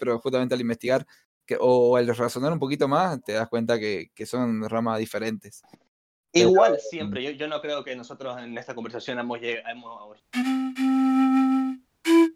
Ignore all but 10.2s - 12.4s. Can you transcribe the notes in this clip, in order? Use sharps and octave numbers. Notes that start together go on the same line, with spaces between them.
B3
C4
C4
E4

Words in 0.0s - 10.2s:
pero justamente al investigar que, o al razonar un poquito más, te das cuenta que, que son ramas diferentes. Igual siempre, yo, yo no creo que nosotros en esta conversación hemos, lleg- hemos